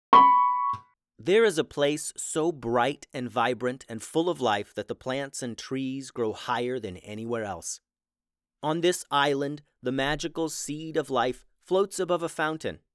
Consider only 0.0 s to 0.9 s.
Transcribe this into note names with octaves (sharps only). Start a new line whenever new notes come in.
B5 C#6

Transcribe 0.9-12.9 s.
There is a place so bright and vibrant and full of life that the plants and trees grow higher than anywhere else. On this island, the magical seed of life floats above a fountain,